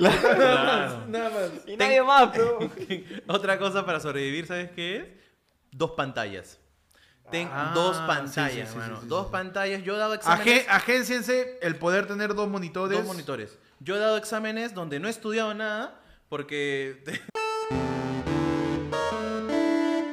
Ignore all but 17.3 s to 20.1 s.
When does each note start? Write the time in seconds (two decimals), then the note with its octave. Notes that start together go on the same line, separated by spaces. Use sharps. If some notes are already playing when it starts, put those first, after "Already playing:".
17.35 A4 A5 E6
17.70 E2 C3
18.26 E2 D3 E3
18.92 A#4 C#5 D#5
19.12 A3
19.49 D4 E4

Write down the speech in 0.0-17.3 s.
Nada más. Y nadie más, pero... Otra cosa para sobrevivir, ¿sabes qué es? Dos pantallas. Ten Ah, dos pantallas, sí, sí, mano. sí, sí, dos sí. pantallas. Yo he dado exámenes. Agénciense el poder tener dos monitores. Dos monitores. Yo he dado exámenes donde no he estudiado nada porque